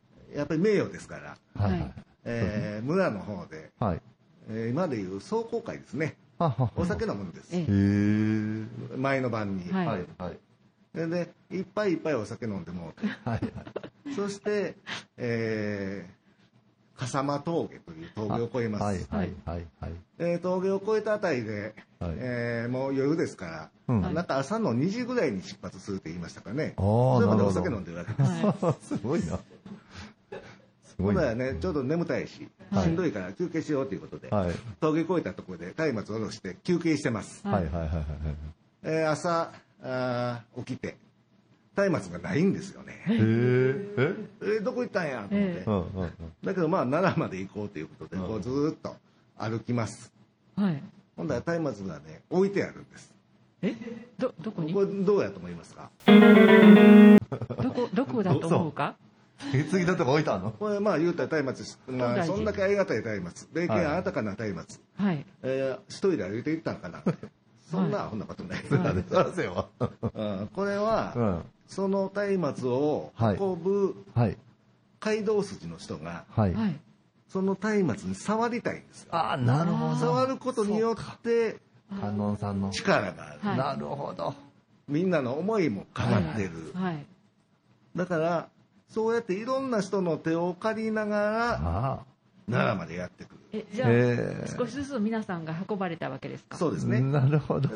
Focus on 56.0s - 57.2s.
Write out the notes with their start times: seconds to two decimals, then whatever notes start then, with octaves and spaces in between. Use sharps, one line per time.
56.08 G#3 A#3
56.22 G#3 A#3
56.35 G3 A3
56.48 G3 A3
56.62 F#3 G#3
56.76 G#3 A#3